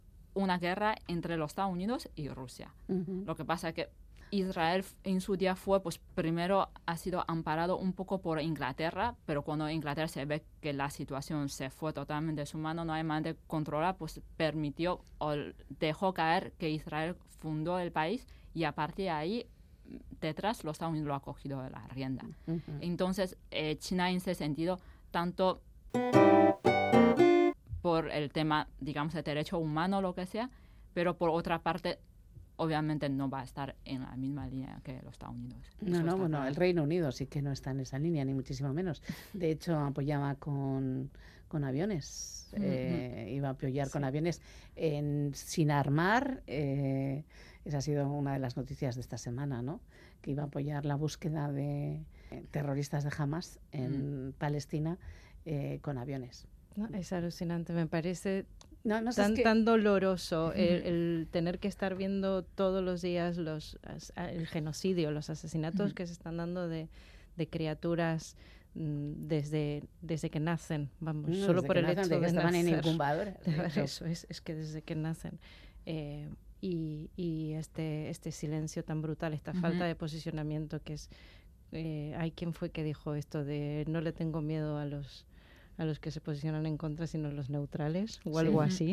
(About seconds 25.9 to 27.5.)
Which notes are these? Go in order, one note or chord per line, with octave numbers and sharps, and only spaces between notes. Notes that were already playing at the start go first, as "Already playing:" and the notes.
B3
G#2 G3 D#4 E4 F#4 G4
G2 G#4 F#5
F2 A#3 C4
D4 F4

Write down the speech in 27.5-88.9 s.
por el tema, digamos, de derecho humano, lo que sea, pero por otra parte, obviamente no va a estar en la misma línea que los Estados Unidos. No, no, bueno, el Reino Unido sí que no está en esa línea, ni muchísimo menos. De hecho, apoyaba con, con aviones, eh, iba a apoyar con aviones en, sin armar. Eh, esa ha sido una de las noticias de esta semana, ¿no? Que iba a apoyar la búsqueda de terroristas de Hamas en mm. Palestina eh, con aviones. es alucinante, me parece tan, tan doloroso el, tener que estar viendo todos los días los, el genocidio, los asesinatos que se están dando de, criaturas mm, desde, desde que nacen, vamos, solo por el hecho de, que estaban en incubadora. Eso es, es que desde que nacen. Eh, y, y, este, este silencio tan brutal, esta falta de posicionamiento que es... Eh, hay quien fue que dijo esto de no le tengo miedo a los a los que se posicionan en contra, sino los neutrales o algo así.